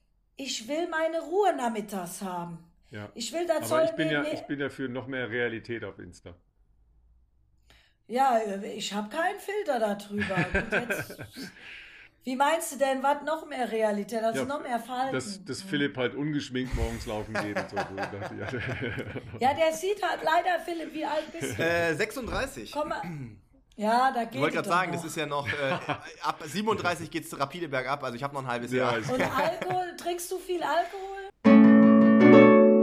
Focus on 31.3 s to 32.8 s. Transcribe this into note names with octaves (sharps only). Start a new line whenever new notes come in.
A2 A3 C#4
E3
E3
E3
B2 D4 F#4
A4 C#5